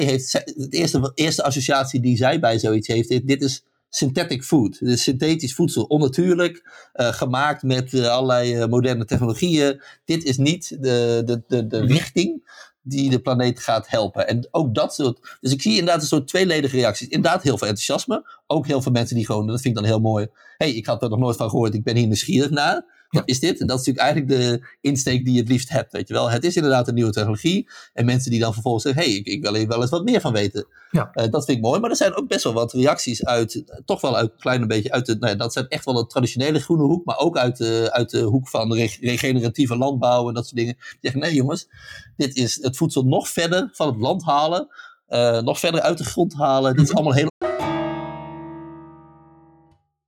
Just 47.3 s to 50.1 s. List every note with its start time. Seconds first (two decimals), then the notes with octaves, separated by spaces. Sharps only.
47.41 F#4 D#5 E5
47.59 D2 E3 D#4 E4 A5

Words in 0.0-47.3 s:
heeft, de eerste, eerste associatie die zij bij zoiets heeft, dit is synthetic food. Dus synthetisch voedsel, onnatuurlijk, uh, gemaakt met uh, allerlei uh, moderne technologieën. Dit is niet de, de, de, de mhm. richting die de planeet gaat helpen. En ook dat soort. Dus ik zie inderdaad een soort tweeledige reacties. Inderdaad, heel veel enthousiasme. Ook heel veel mensen die gewoon, dat vind ik dan heel mooi. hey, ik had er nog nooit van gehoord, ik ben hier nieuwsgierig naar wat is dit? En dat is natuurlijk eigenlijk de insteek die je het liefst hebt, weet je wel. Het is inderdaad een nieuwe technologie. En mensen die dan vervolgens zeggen, hé, hey, ik, ik, wil er wel eens wat meer van weten. Ja. Uh, dat vind ik mooi. Maar er zijn ook best wel wat reacties uit, toch wel uit een klein beetje uit de, nou ja, dat zijn echt wel de traditionele groene hoek, maar ook uit de, uit de hoek van regeneratieve landbouw en dat soort dingen. Die zeggen, nee jongens, dit is het voedsel nog verder van het land halen. Uh, nog verder uit de grond halen. Dit is mhm. allemaal heel